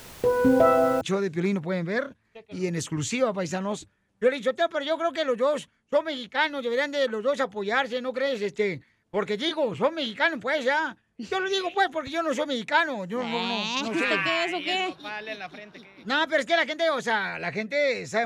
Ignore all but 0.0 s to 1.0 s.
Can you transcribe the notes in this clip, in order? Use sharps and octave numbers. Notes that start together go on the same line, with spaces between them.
B4
C4
E5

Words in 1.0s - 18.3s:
show de Piolín, lo pueden ver. Y en exclusiva, paisanos. Yo le he dicho, "Teo, pero yo creo que los dos son mexicanos, deberían de los dos apoyarse, ¿no crees? Este, porque digo, son mexicanos, pues ya. Yo lo digo, pues, porque yo no soy mexicano. Yo no, no, no sé. ¿Qué es o qué? No, pero es que la gente, o sea, la gente sabe